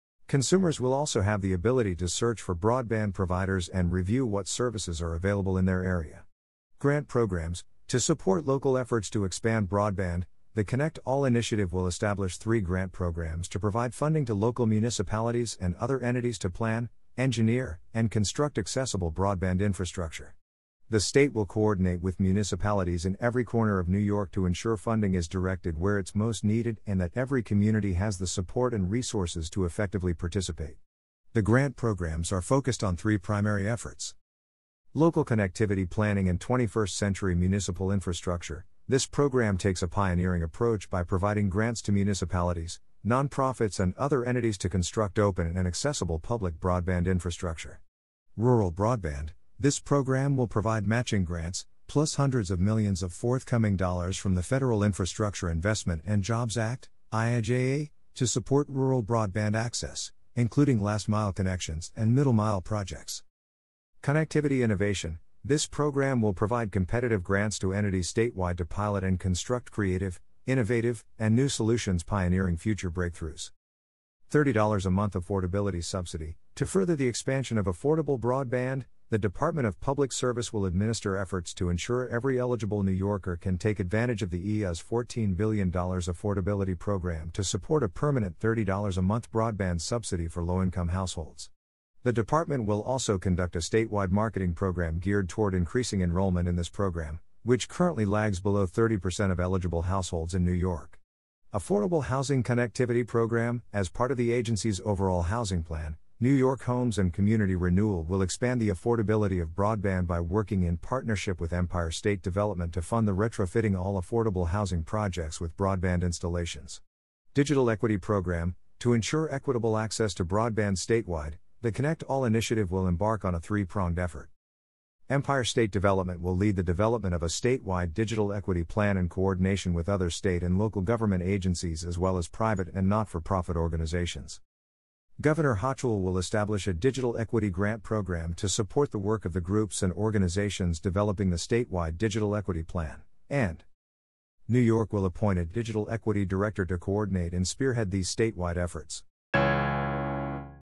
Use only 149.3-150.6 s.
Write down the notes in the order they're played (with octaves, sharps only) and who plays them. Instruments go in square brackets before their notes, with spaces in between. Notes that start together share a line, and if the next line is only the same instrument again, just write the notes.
[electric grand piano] C#2 E3 C#4 C#5 G#6 E7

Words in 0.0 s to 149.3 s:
Consumers will also have the ability to search for broadband providers and review what services are available in their area. Grant programs To support local efforts to expand broadband, the Connect All initiative will establish three grant programs to provide funding to local municipalities and other entities to plan, engineer, and construct accessible broadband infrastructure. The state will coordinate with municipalities in every corner of New York to ensure funding is directed where it's most needed and that every community has the support and resources to effectively participate. The grant programs are focused on three primary efforts Local Connectivity Planning and 21st Century Municipal Infrastructure. This program takes a pioneering approach by providing grants to municipalities, nonprofits, and other entities to construct open and accessible public broadband infrastructure. Rural Broadband. This program will provide matching grants, plus hundreds of millions of forthcoming dollars from the Federal Infrastructure Investment and Jobs Act, IIJA, to support rural broadband access, including last mile connections and middle mile projects. Connectivity Innovation This program will provide competitive grants to entities statewide to pilot and construct creative, innovative, and new solutions pioneering future breakthroughs. $30 a month affordability subsidy. To further the expansion of affordable broadband, the Department of Public Service will administer efforts to ensure every eligible New Yorker can take advantage of the IIJA's $14 billion affordability program to support a permanent $30 a month broadband subsidy for low income households. The department will also conduct a statewide marketing program geared toward increasing enrollment in this program, which currently lags below 30% of eligible households in New York. Affordable Housing Connectivity Program, as part of the agency's overall housing plan, New York Homes and Community Renewal will expand the affordability of broadband by working in partnership with Empire State Development to fund the retrofitting all affordable housing projects with broadband installations. Digital Equity Program, to ensure equitable access to broadband statewide, the Connect All initiative will embark on a three pronged effort. Empire State Development will lead the development of a statewide digital equity plan in coordination with other state and local government agencies as well as private and not for profit organizations. Governor Hochul will establish a digital equity grant program to support the work of the groups and organizations developing the statewide digital equity plan, and New York will appoint a digital equity director to coordinate and spearhead these statewide efforts.